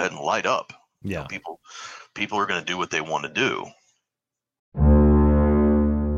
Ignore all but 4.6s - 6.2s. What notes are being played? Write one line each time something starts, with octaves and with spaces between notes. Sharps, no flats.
D2